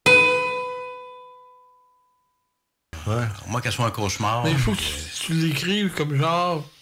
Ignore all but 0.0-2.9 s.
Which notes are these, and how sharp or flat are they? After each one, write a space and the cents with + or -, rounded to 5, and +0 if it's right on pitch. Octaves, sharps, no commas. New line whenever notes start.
B4 +20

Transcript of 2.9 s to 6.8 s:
Ouais. À moins qu'elle soit un cauchemar. Mais il faut que tu, tu l'écrives comme genre